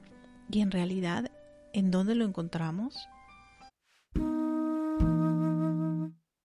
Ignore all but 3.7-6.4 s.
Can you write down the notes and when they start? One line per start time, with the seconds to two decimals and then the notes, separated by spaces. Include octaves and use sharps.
4.16 B3 D#4
5.00 E3 A#3